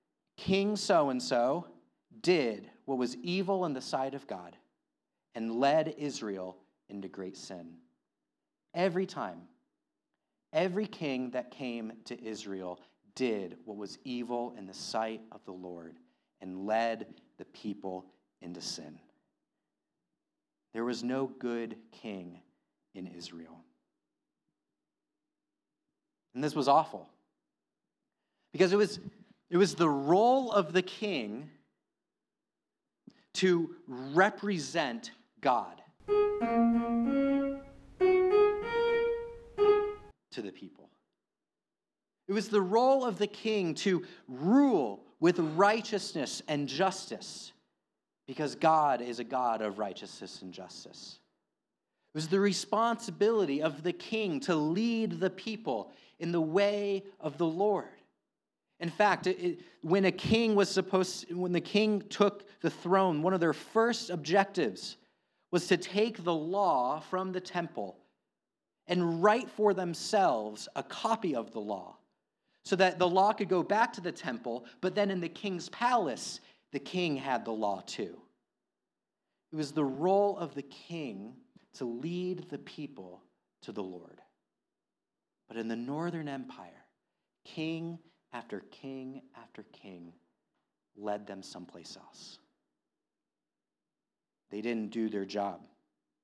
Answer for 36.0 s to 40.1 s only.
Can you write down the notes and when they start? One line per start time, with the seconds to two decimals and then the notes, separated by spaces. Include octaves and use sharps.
36.08 G#4
36.41 A#3
36.73 A#3
37.05 C#4
38.00 F#4
38.31 G#4
38.64 A#4
39.58 G#4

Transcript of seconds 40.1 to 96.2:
to the people. It was the role of the king to rule with righteousness and justice because God is a God of righteousness and justice. It was the responsibility of the king to lead the people in the way of the Lord. In fact, it, when a king was supposed, when the king took the throne, one of their first objectives was to take the law from the temple and write for themselves a copy of the law so that the law could go back to the temple, but then in the king's palace, the king had the law too. It was the role of the king to lead the people to the Lord. But in the northern empire, king after king after king led them someplace else. They didn't do their job.